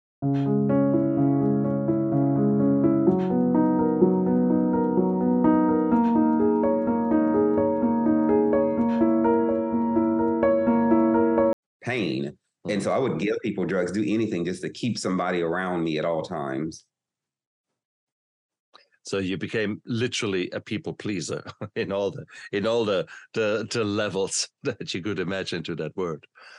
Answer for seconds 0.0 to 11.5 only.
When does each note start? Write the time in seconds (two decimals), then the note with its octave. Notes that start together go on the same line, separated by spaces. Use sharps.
0.22 C#3
0.46 G#3
0.69 C#4
0.93 E4
1.17 C#3
1.41 G#3
1.64 C#4
1.88 E4
2.12 C#3
2.36 G#3
2.60 C#4
2.84 E4
3.07 F#3
3.30 B3
3.55 D#4
3.79 A#4
4.01 F#3
4.26 B3
4.50 D#4
4.73 A#4
4.97 F#3
5.21 B3
5.44 D#4
5.69 A#4
5.92 A#3
6.15 D#4
6.40 G#4
6.63 C#5
6.87 A#3
7.11 D#4
7.34 G#4
7.58 C#5
7.82 A#3
8.06 D#4
8.29 G#4
8.53 C#5
8.77 A#3
9.01 E4
9.24 A#4
9.49 C#5
9.72 A#3
9.96 E4
10.19 A#4
10.43 C#5
10.67 A#3
10.91 E4
11.14 A#4
11.38 C#5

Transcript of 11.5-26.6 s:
pain. And so I would give people drugs, do anything just to keep somebody around me at all times. So you became literally a people pleaser in all the in all the the, the levels that you could imagine to that word.